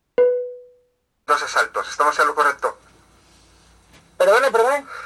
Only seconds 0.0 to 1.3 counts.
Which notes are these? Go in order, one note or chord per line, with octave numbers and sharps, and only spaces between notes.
B4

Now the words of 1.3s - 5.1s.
dos asaltos. ¿Estamos en lo correcto? Perdone, perdone.